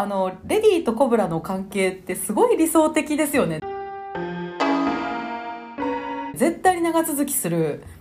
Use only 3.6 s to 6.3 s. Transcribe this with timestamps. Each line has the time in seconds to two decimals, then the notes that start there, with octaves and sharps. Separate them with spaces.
3.62 G4
4.15 F3
4.60 C#4 E4 G#4
4.87 A#3
5.78 C#4 B4 A#5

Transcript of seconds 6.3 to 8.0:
絶対に長続きする